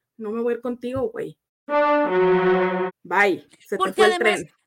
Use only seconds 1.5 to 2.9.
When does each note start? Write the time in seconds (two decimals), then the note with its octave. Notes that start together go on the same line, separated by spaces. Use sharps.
1.73 D4
2.11 F3 F#3